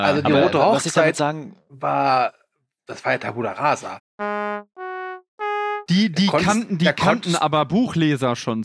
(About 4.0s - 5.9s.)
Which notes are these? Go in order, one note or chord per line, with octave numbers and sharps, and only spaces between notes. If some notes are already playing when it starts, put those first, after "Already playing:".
G#3
F#4
G#4